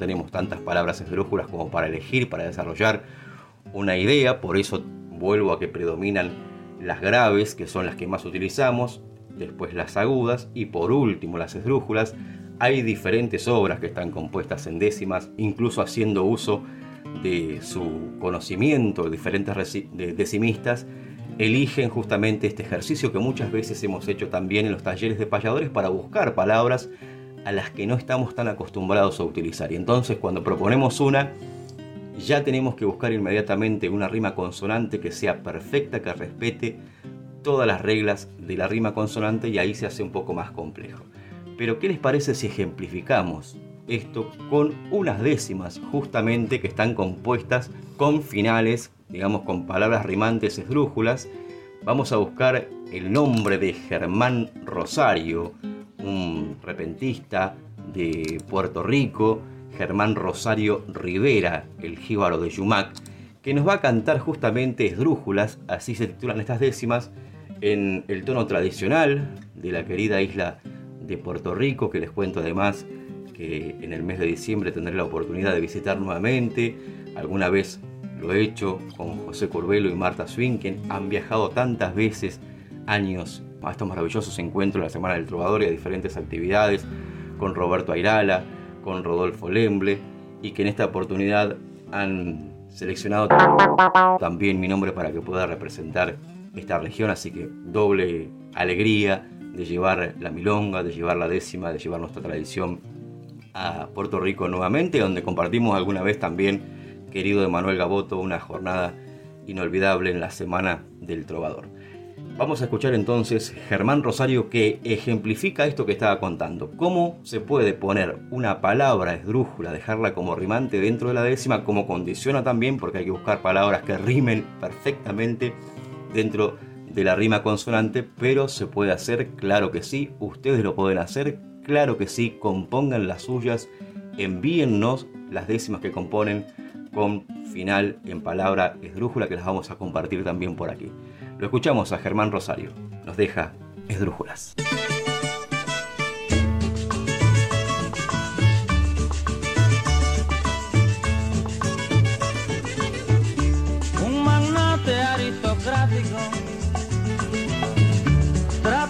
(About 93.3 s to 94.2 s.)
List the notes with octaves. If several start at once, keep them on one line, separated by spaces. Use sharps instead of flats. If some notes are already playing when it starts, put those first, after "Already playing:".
Already playing: D2 D3 F3
F#3
G3
F#3
F#3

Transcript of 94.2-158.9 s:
también mi nombre para que pueda representar esta región, así que doble alegría de llevar la milonga, de llevar la décima, de llevar nuestra tradición a Puerto Rico nuevamente, donde compartimos alguna vez también, querido Emanuel Gaboto, una jornada inolvidable en la Semana del Trovador. Vamos a escuchar entonces Germán Rosario que ejemplifica esto que estaba contando. Cómo se puede poner una palabra esdrújula, dejarla como rimante dentro de la décima, como condiciona también, porque hay que buscar palabras que rimen perfectamente dentro de de la rima consonante, pero se puede hacer, claro que sí, ustedes lo pueden hacer, claro que sí, compongan las suyas, envíennos las décimas que componen con final en palabra esdrújula que las vamos a compartir también por aquí. Lo escuchamos a Germán Rosario, nos deja esdrújulas. Un magnate aristocrático